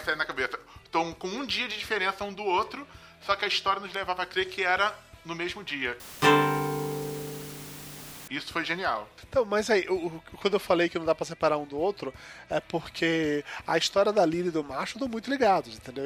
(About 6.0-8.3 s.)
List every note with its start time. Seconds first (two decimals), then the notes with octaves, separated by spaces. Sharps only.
6.22 D3 G3 C4 A4 A#4 C5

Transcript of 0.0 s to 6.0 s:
série na cabeça. Tô com um dia de diferença um do outro, só que a história nos levava a crer que era no mesmo dia.